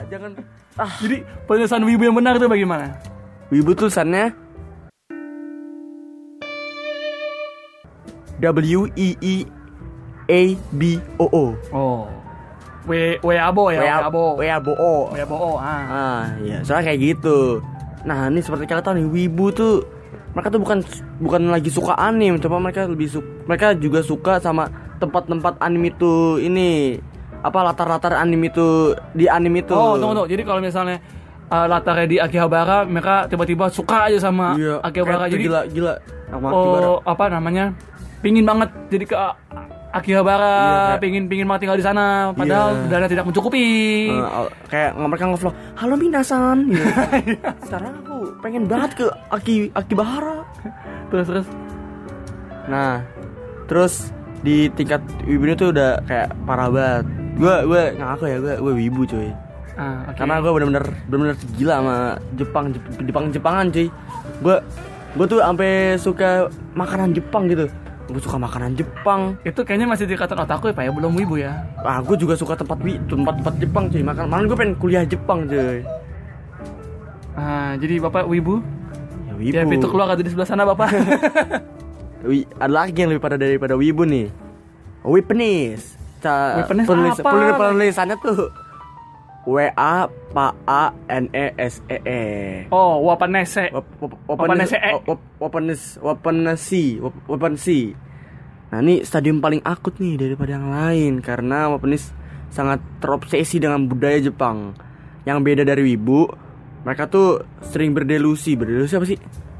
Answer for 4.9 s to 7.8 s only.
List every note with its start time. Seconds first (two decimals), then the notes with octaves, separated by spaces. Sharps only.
5.10 D4 E4
6.42 D5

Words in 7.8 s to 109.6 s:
W I I A B O O. Oh. W W abo ya, W abo. W abo O. W abo. Oh, ah. Ah, iya, soalnya kayak gitu. Nah, ini seperti kalian tahu nih, wibu tuh mereka tuh bukan bukan lagi suka anim, cuma mereka lebih suka mereka juga suka sama tempat-tempat anim itu ini apa latar-latar anim itu di anim itu. Oh, tunggu tunggu. Jadi kalau misalnya uh, latarnya di Akihabara, mereka tiba-tiba suka aja sama Iya, Akihabara. Jadi gila gila sama Akihabara. oh, apa namanya? Pingin banget jadi ke uh, Akihabara, Iya, pingin pingin mau tinggal di sana, padahal Iya. dana tidak mencukupi. Eh, al- kayak mereka nge-vlog, "Halo Minasan." Gitu. Sekarang aku pengen banget ke Aki Akibahara. terus terus. Nah, terus di tingkat wibu tuh udah kayak parah banget. Gue gue ngaku ya gue gue wibu cuy. Ah, oke. Karena gue bener-bener bener-bener gila sama Jepang Jepang Jepangan cuy. Gue gue tuh sampai suka makanan Jepang gitu. Gue suka makanan Jepang. itu kayaknya masih dikatakan otaku ya Pak ya, belum wibu ya. Ah, gue juga suka tempat wi tempat tempat Jepang cuy. Makan malah gue pengen kuliah Jepang cuy. Ah, jadi Bapak wibu? Ya wibu. Ya pintu keluar ada di sebelah sana Bapak. Wi, ada lagi yang lebih pada daripada wibu nih. Wipenis. Ca, penulis, apa? penulis- penulisannya tuh W A P A N E S E E. oh, wapanese. Wap- wap- Wapenis E. wap- wap- Wapenis Wapenesi wap- Wapensi. Nah ini stadium paling akut nih daripada yang lain karena Wapenis sangat terobsesi dengan budaya Jepang. Yang beda dari Wibu, mereka tuh sering berdelusi. Berdelusi apa sih?